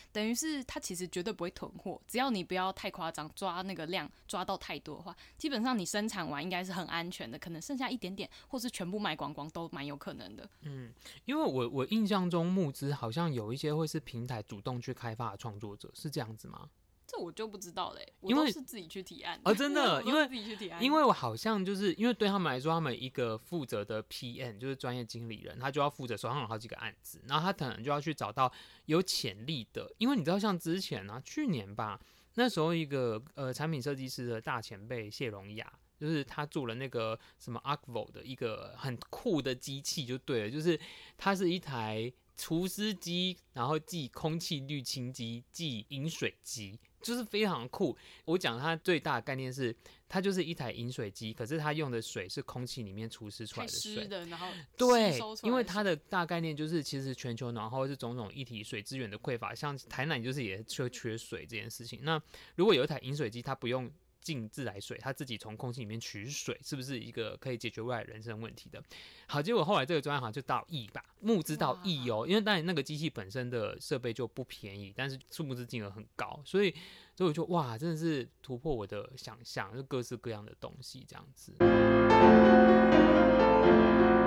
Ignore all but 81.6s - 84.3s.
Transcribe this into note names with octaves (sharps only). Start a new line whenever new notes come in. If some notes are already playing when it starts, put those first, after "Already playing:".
Already playing: A1 A2 F3 C4 F4
A4
A1 A2 F3 C4 F#4
F#4
F#4
A1 A2 F3 C4 D#4
F4
A4
A1 A2 F3 C4 F4
F#4